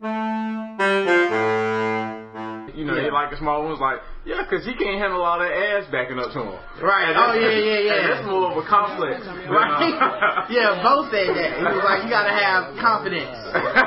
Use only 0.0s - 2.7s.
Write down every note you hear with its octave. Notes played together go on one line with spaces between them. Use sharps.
A3
G3
F3
A2
A2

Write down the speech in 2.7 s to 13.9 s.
You know, they like a small woman. Was like, yeah, cause he can't handle all that ass backing up to him. Right. And Oh, yeah, yeah, yeah. And that's more of a complex. Right? yeah, both said that. It was like, you gotta have confidence.